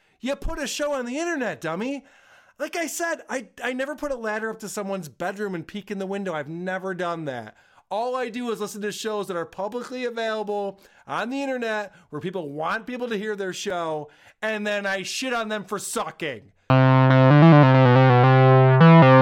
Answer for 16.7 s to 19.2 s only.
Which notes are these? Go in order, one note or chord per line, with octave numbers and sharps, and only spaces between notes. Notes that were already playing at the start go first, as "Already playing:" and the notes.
Already playing: C3
C3
D3
E3
D3
C3
C3
B2
C3
B2
C3
E3
C3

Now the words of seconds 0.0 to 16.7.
you put a show on the internet, dummy. Like I said, I, I never put a ladder up to someone's bedroom and peek in the window. I've never done that. All I do is listen to shows that are publicly available on the internet where people want people to hear their show, and then I shit on them for sucking.